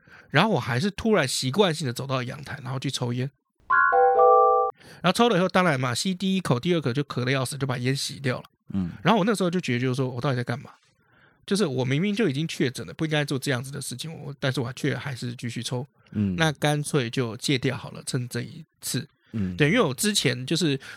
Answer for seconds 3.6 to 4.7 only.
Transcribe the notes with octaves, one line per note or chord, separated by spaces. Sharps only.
C6 C#6 F6 F#6 G#6
B4 F5 G5
A4 B4 E5 G5 D6